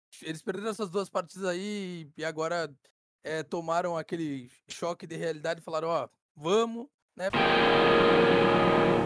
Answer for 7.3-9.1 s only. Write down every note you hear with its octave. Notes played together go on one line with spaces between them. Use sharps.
A#2 D#3 F#3 G#3 G5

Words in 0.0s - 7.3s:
eles perderam essas duas partidas aí e agora é, tomaram aquele choque de realidade e falaram, ó, vamos, né?